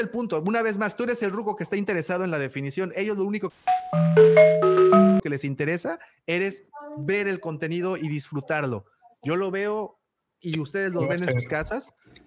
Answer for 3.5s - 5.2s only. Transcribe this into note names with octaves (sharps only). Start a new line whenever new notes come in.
F#5
E3
A4
D#5
F#4
F#4
G3